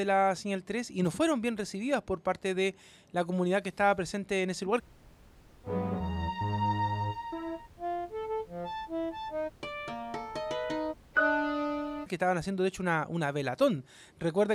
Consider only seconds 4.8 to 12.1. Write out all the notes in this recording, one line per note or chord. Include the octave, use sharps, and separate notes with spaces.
G2 F#3 G#3 B3
E2 A#5
G#2
E4
F4
A4
A4
F3
A5
E4
A5
D#4
D5
A#3
A4
D#5
B4
D#4
D4 D#5 F#6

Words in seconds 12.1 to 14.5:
que estaban haciendo de hecho una, una velatón. Recuerda